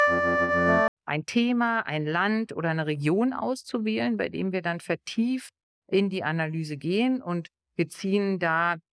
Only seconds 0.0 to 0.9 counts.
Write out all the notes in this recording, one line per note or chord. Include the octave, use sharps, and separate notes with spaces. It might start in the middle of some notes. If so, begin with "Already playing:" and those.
Already playing: D5
F2
F2
F2
F2
A3